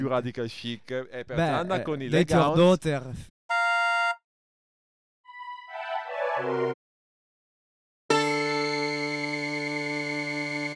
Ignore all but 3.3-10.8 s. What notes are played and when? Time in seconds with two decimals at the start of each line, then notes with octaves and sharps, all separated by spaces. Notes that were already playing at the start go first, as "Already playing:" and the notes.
3.50 F5 A#5
5.23 B5
5.66 E5 F#5 G5 A5 B5
6.03 B4 C#5 D5 E5 G#5 A5
6.35 C3 F#4 A#4 C6
8.10 D3 D4 A4 C7 C#7